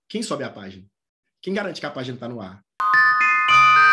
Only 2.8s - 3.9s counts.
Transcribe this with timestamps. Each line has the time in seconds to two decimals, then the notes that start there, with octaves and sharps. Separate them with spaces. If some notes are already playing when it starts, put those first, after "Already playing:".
Already playing: C6 D#6 F#6
2.94 A6
3.21 C7 D#7
3.48 C6 D#6 F#6 D7 F#7
3.76 G6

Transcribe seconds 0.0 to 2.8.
Quem sobe a página? Quem garante que a página está no ar?